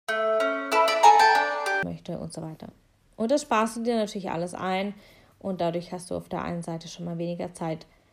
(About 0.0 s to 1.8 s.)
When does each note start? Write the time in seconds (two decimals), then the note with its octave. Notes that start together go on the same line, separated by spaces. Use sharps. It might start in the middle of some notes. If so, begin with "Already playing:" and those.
0.09 A3
0.40 C#4
0.72 E4 A4 B4
0.88 D5 E5
1.03 A4 G#5 A#5
1.19 G5 A5
1.35 D4
1.66 G4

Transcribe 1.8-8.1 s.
möchte und so weiter. Und das sparst du dir natürlich alles ein und dadurch hast du auf der einen Seite schon mal weniger Zeit